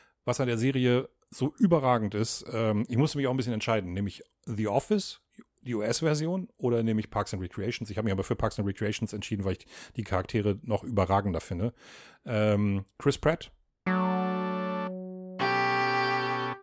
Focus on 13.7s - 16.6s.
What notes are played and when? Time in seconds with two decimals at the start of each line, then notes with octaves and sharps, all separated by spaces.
13.87 F#3 A3 D4
15.39 B2 C#4 G4 A4